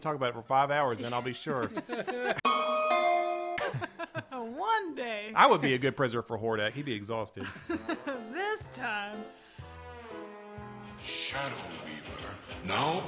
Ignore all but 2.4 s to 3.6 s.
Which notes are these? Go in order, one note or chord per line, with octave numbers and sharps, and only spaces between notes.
D#5 C#6
F4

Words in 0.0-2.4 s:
to talk about it for five hours, then I'll be sure.